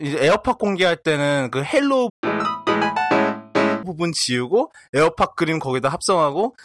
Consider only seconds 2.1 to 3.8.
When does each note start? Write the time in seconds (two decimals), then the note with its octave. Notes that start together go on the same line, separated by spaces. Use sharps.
2.23 A2 E3 G#3
2.40 E6
2.45 B5 D#6
2.67 A2 E3 G#3 B5 D#6
2.82 G#5 B5
2.96 F#5 A5
3.11 A2 G#3 C#4 E4
3.55 A2 G#3 C#4 E4